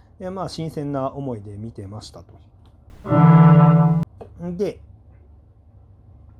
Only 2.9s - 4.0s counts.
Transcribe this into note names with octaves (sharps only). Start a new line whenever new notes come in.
D3 E3